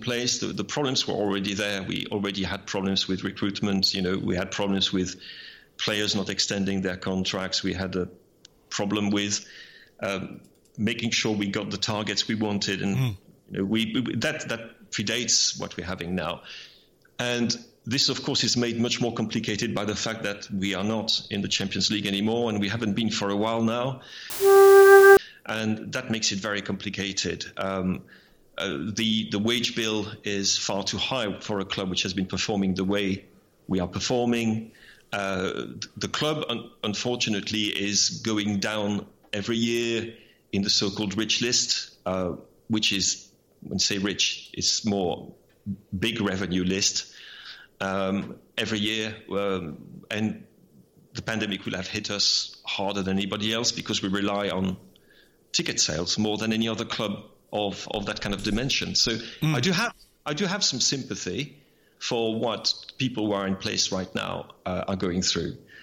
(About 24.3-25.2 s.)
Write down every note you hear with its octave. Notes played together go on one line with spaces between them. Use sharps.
G4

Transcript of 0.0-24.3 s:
place. The, the, problems were already there. We already had problems with recruitment. You know, we had problems with players not extending their contracts. We had a problem with um, making sure we got the targets we wanted, and mm. you know, we, we that that predates what we're having now. And this, of course, is made much more complicated by the fact that we are not in the Champions League anymore, and we haven't been for a while now,